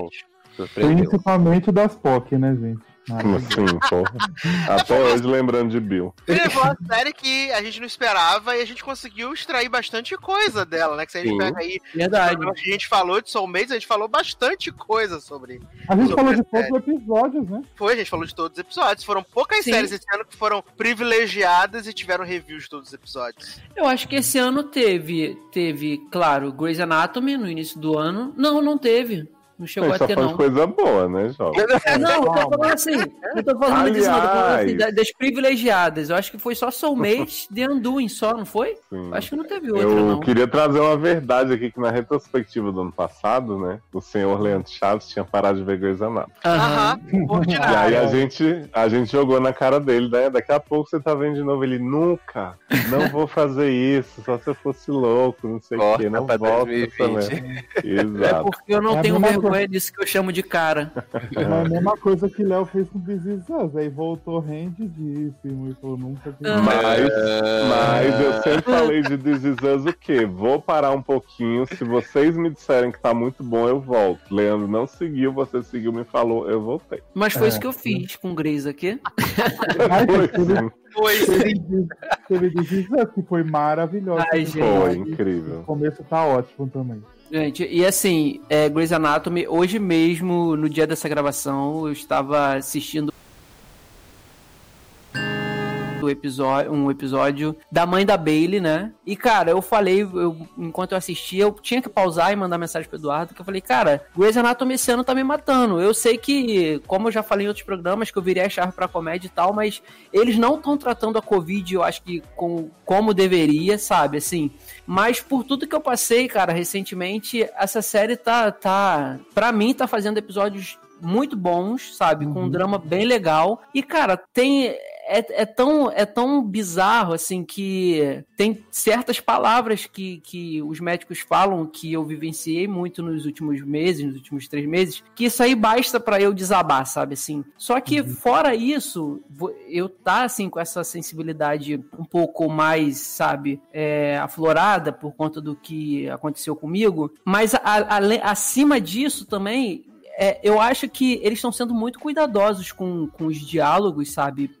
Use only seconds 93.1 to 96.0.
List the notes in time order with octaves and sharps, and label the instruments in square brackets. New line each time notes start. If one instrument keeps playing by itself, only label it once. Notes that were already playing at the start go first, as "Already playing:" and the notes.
[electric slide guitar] C3 D#3 [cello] G#3 G#4 [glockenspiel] G6 A6 F7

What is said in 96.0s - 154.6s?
o episódio, um episódio da mãe da Bailey, né? E, cara, eu falei, eu- enquanto eu assistia, eu tinha que pausar e mandar mensagem pro Eduardo, que eu falei, cara, Grey's Anatomy esse ano tá me matando. Eu sei que, como eu já falei em outros programas, que eu virei a chave pra comédia e tal, mas eles não estão tratando a Covid, eu acho que com, como deveria, sabe? Assim, mas por tudo que eu passei, cara, recentemente, essa série tá, tá pra mim, tá fazendo episódios muito bons, sabe? Com um drama bem legal. E, cara, tem. É, é, tão, é tão bizarro, assim, que tem certas palavras que, que os médicos falam que eu vivenciei muito nos últimos meses, nos últimos três meses, que isso aí basta pra eu desabar, sabe? Assim. Só que, fora isso, eu tá, assim, com essa sensibilidade um pouco mais, sabe, é, aflorada por conta do que aconteceu comigo, mas a- ale- acima disso também, é, eu acho que eles estão sendo muito cuidadosos com, com os diálogos, sabe?